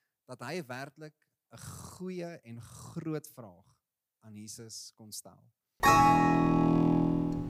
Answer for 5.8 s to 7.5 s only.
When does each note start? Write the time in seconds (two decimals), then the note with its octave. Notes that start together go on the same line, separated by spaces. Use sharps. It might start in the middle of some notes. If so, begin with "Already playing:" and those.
5.83 E1 E5 G#5 A#5 C#6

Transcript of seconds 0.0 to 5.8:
dat hy werklik 'n goeie en groot vraag aan Jesus kon stel.